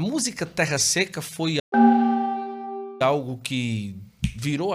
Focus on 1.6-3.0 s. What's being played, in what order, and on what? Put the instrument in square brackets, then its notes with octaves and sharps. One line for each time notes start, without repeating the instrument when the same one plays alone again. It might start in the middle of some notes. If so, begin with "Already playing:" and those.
[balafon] A#3 [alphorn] G4